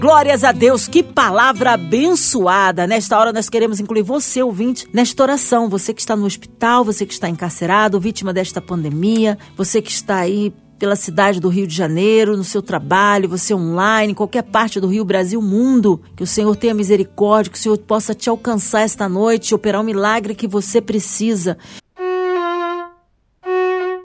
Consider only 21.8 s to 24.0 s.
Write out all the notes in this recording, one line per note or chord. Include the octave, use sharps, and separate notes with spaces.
F#4
F4
F#4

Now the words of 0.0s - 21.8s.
Glórias a Deus. Que palavra abençoada. Nesta hora nós queremos incluir você, ouvinte, nesta oração. Você que está no hospital, você que está encarcerado, vítima desta pandemia, você que está aí pela cidade do Rio de Janeiro, no seu trabalho, você online, em qualquer parte do Rio, Brasil, mundo. Que o Senhor tenha misericórdia, que o Senhor possa te alcançar esta noite, operar o um milagre que você precisa,